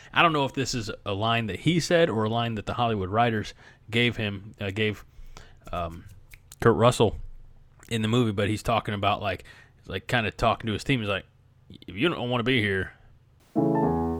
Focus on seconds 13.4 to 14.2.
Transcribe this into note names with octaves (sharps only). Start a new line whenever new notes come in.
C#3 E3 A3
A5
E2 G#5